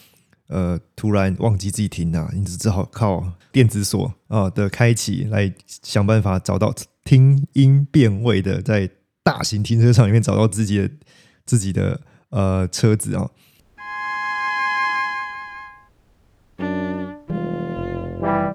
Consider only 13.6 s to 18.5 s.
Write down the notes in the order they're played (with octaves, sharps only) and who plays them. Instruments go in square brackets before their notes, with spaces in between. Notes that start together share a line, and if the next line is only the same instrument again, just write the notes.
[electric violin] G#5 C6
[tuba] F#2 [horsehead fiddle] D4
[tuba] F1 [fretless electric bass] E3 G3 G#3 [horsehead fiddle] F4
[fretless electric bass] F#1
[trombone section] E3 G3